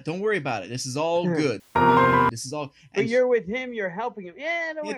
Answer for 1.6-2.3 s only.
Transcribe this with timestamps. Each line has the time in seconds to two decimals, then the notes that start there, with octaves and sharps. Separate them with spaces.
1.75 E2 C3 F3 A#4 A#5
1.97 C5 C6
2.13 B5